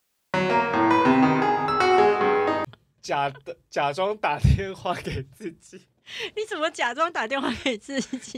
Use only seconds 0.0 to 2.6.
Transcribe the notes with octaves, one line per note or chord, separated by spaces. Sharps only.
F#3
A#3
A2
B4
C3
D#3
G#4
E6
F#4
G#3
G2
D#4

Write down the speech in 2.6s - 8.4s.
假的假装打电话给自己，你怎么假装打电话给自己？